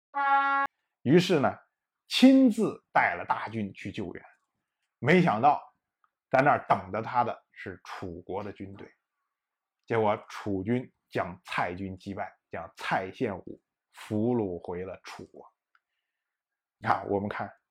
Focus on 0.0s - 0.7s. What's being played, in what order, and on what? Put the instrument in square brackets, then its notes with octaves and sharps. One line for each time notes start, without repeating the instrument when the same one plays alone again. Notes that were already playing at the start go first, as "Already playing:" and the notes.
[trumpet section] C#4